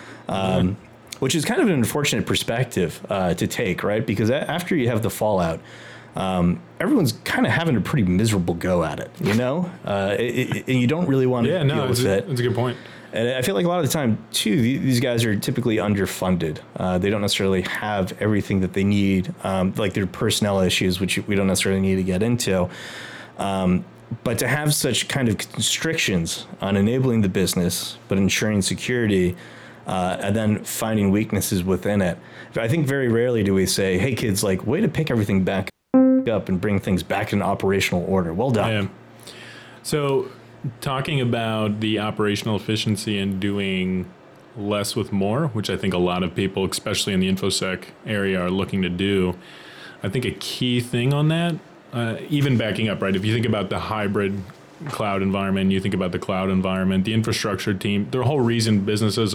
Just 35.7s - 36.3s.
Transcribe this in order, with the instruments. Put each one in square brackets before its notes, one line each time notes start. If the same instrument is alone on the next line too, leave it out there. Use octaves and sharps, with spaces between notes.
[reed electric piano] C4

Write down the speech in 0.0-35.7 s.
um, which is kind of an unfortunate perspective uh, to take, right? Because after you have the fallout, um, everyone's kind of having a pretty miserable go at it, you know, uh, it, it, and you don't really want to yeah, no, deal with a, it. That's a good point. And I feel like a lot of the time too, these guys are typically underfunded. Uh, they don't necessarily have everything that they need, um, like their personnel issues, which we don't necessarily need to get into. Um, but to have such kind of constrictions on enabling the business, but ensuring security, uh, and then finding weaknesses within it. I think very rarely do we say, "Hey, kids, like, way to pick everything back